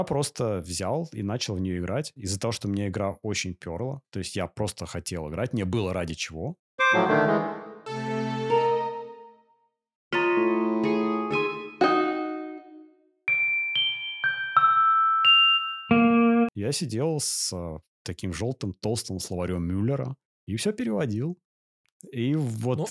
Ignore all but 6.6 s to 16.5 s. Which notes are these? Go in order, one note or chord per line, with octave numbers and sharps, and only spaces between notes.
C5 D6
A2 F3 F#3
D3 D#3 A3
E3 G#3
C3 A3 A4
A#4 D#5 A#5
F4 C#5 D#5 A#5 C6 A6 B6
A2
G#4 C#6
D#4 G#4 A4 E5 G#5 C6
D#4 F#4
D7
G7
G6
E6
F7
A#3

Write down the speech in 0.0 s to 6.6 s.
просто взял и начал в нее играть. Из-за того, что мне игра очень перла, то есть я просто хотел играть, мне было ради чего.